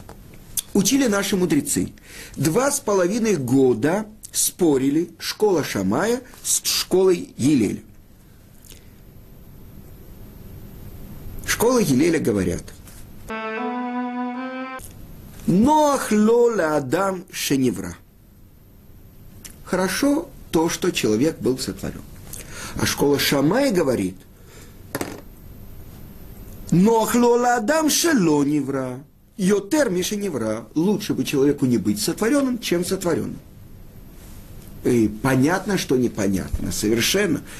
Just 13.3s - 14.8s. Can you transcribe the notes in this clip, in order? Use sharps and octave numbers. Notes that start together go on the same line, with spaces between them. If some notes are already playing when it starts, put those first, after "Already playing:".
Already playing: A3
B3
C4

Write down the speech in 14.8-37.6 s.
Ноах лола адам шеневра. Хорошо то, что человек был сотворен. А школа Шамай говорит, Ноах лола адам шело невра. Йотер миша. Лучше бы человеку не быть сотворенным, чем сотворенным. И понятно, что непонятно, совершенно,